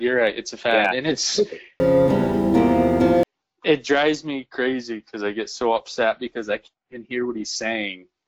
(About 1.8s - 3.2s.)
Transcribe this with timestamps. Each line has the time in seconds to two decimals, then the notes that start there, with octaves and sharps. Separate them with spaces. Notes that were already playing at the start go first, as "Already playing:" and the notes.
Already playing: F2 C#3 F3
2.08 E2 E3 G3
2.54 E2 C3 F3 A#3
3.00 C3 F3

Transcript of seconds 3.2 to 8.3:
it drives me crazy because I get so upset because I can hear what he's saying,